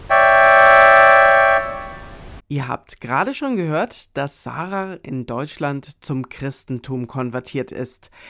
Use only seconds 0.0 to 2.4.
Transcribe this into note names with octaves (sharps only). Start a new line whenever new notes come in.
C#5 D5 E5 G5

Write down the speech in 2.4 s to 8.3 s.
Ihr habt gerade schon gehört, dass Sarah in Deutschland zum Christentum konvertiert ist.